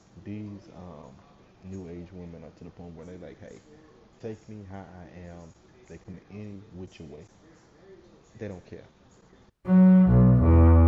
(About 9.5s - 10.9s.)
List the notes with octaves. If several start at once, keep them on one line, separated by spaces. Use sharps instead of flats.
F#3
B1
E2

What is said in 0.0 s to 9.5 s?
these um, new age women are to the point where they like, hey, take me how I am. They come any which way. They don't care.